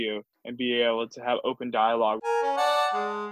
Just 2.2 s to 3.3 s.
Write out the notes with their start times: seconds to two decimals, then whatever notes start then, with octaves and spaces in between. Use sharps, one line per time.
2.24 A#4 G#5
2.42 C#4
2.57 D5 F#5 A5
2.94 G#3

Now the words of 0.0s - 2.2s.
you and be able to have open dialogue